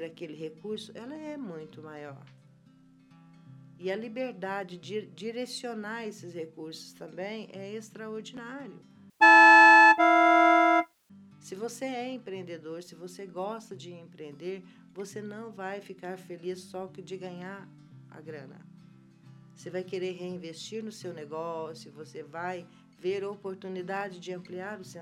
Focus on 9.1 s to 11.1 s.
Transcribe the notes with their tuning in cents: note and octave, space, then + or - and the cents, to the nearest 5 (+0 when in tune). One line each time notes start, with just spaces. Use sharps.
E4 +0 A5 -25
E4 +0 F5 +0